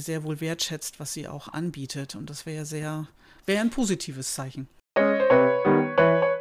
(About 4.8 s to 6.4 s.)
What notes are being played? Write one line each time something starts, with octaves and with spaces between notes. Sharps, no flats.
G#3 C#4 C#5 D#5
C5
C3 B4 C#5
D#3 G3 B3
E3 B4 C#5
C#5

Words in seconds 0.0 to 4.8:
sehr wohl wertschätzt, was sie auch anbietet. Und das wäre ja sehr, wäre ein positives Zeichen.